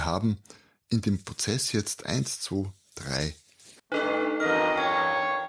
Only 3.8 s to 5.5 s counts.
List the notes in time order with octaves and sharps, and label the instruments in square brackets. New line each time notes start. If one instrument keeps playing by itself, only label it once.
[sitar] G2 D4 B4 [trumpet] A3 [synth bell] D#4 A4
[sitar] E2 G2 A#4 [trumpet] D#5 [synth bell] F6
[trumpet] C#5 [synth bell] G5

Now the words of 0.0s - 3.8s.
haben in dem Prozess jetzt eins, zwei, drei,